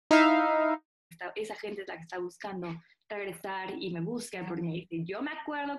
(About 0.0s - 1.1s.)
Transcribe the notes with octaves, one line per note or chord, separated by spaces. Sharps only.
D#4 E4 E5 F5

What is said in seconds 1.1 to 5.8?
está, esa gente es la que está buscando regresar y me busca porque me dice, yo me acuerdo